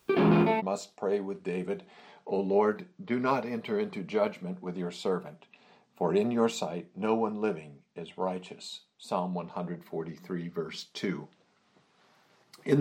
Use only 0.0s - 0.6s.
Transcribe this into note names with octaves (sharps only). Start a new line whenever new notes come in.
G4
E3 G#3 C#4 F4 F#4
F4
A3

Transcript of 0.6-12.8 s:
must pray with David, O Lord, do not enter into judgment with your servant. For in your sight no one living is righteous. Psalm 143, verse 2. In